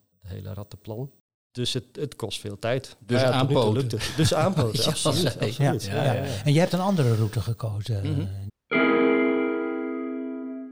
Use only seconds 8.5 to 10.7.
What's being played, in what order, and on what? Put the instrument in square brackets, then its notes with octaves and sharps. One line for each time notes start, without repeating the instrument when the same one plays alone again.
[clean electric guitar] C4 E4 G#4 A#4